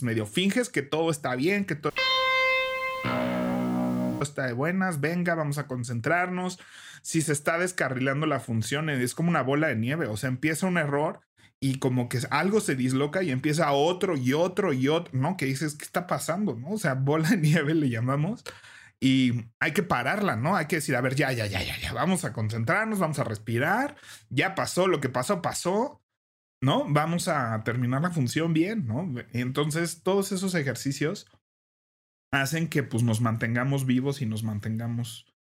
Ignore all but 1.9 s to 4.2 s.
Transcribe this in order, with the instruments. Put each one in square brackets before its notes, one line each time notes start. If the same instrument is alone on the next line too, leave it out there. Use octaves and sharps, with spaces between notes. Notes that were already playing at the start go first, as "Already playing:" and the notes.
[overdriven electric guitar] C5
B1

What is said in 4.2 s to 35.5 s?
está de buenas, venga, vamos a concentrarnos, si se está descarrilando la función es como una bola de nieve, o sea, empieza un error y como que algo se disloca y empieza otro y otro y otro, ¿no? Que dices, ¿qué está pasando? ¿No? O sea, bola de nieve le llamamos y hay que pararla, ¿no? Hay que decir, a ver, ya, ya, ya, ya, ya, vamos a concentrarnos, vamos a respirar, ya pasó, lo que pasó, pasó, ¿no? Vamos a terminar la función bien, ¿no? Entonces, todos esos ejercicios hacen que pues nos mantengamos vivos y nos mantengamos